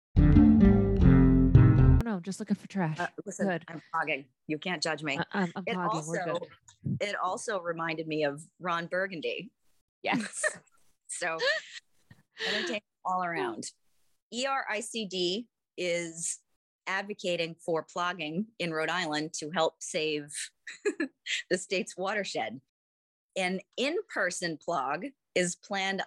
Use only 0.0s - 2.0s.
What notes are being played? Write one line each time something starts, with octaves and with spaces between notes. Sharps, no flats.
F1 F2 D3
F2 A3 D4
G#1 G3
F1 F2 A2 C3
A2 C3 D#3
D#1 C3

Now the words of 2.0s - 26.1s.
no, I'm just looking for trash. Uh, listen, Good. I'm plogging. You can't judge me. I- I'm, I'm it plogging. We're also good. it also reminded me of Ron Burgundy. Yes. So entertainment all around. ERICD is advocating for plogging in Rhode Island to help save the state's watershed. An in person plog is planned